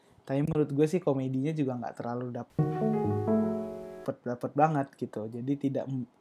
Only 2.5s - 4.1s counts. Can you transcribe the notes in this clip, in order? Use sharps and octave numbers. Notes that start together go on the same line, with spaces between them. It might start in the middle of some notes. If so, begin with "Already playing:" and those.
D#3 F#4
F#4
A3
G#4
G#2
F#4
A3 E4
F#3